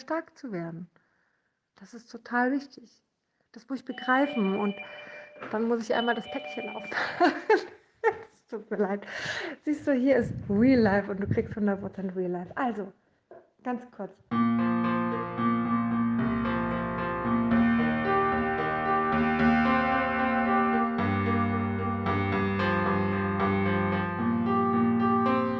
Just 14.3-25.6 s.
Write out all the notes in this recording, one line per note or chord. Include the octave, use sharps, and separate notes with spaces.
A#2
F3
F3
A#3
A#2
A#2
A#2
C2
F3
F3
F3
A#2
D#2
D#3
G4
D#2
D#3
G4
D#2
D#2
C4
C4
C4
G4
A#3
G2
A#3
A#3
A#3
G2
G2
F3
G2
F3
G2
F3
F3
A#2
G4
A#2
G4
C4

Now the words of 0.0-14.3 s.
stark zu werden. Das ist total wichtig. Das muss ich begreifen und dann muss ich einmal das Päckchen aufmachen. Es tut mir leid. Siehst du, hier ist Real Life und du kriegst 100% Real Life. Also, ganz kurz.